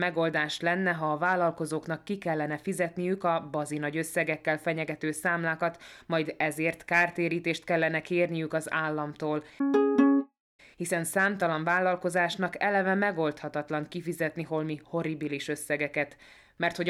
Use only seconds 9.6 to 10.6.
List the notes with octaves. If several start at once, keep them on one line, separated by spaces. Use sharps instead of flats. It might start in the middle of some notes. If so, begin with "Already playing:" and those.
Already playing: C#4
G#4
C#4